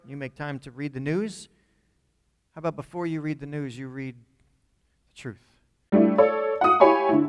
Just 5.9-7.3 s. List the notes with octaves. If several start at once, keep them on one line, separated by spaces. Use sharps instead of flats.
G3 A3 D4 E4
A4 C#5 D5
F#5 D#6
E4 G4 C#5 G#5 B5 C#6
D3 E4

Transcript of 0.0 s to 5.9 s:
You make time to read the news. How about before you read the news, you read the truth?